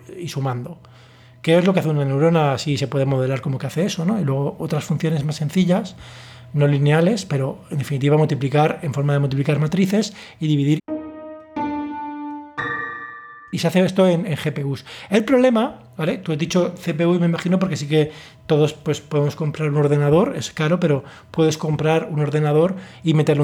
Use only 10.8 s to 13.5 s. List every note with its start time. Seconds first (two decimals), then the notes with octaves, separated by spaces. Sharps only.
10.88 D#4
11.56 D4
12.58 D6 A6 A#6